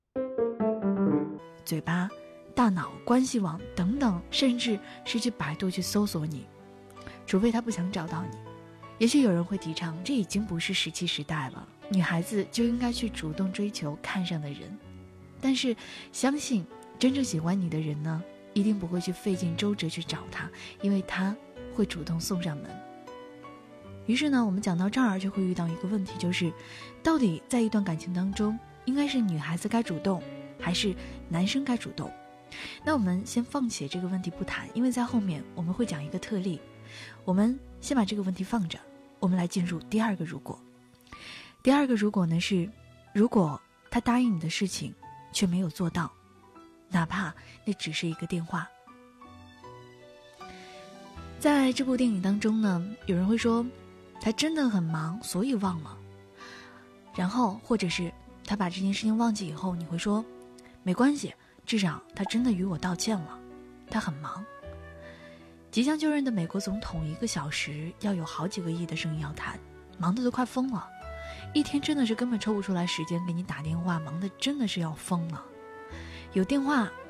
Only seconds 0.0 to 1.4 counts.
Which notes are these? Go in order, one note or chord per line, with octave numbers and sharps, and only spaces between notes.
C4
A#3
A3
G3
G3
D#3
D3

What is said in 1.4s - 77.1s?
嘴巴、大脑、关系网等等，甚至是去百度去搜索你。除非他不想找到你，也许有人会提倡，这已经不是石器时代了，女孩子就应该去主动追求看上的人。但是，相信真正喜欢你的人呢，一定不会去费尽周折去找他，因为他会主动送上门。于是呢，我们讲到这儿就会遇到一个问题，就是到底在一段感情当中，应该是女孩子该主动，还是男生该主动？那我们先放弃这个问题不谈，因为在后面我们会讲一个特例。我们先把这个问题放着，我们来进入第二个如果。第二个如果呢是，如果他答应你的事情却没有做到，哪怕那只是一个电话。在这部电影当中呢，有人会说，他真的很忙，所以忘了。然后，或者是他把这件事情忘记以后，你会说，没关系，至少他真的与我道歉了。他很忙。即将就任的美国总统，一个小时要有好几个亿的生意要谈，忙得都快疯了。一天真的是根本抽不出来时间给你打电话，忙得真的是要疯了。有电话，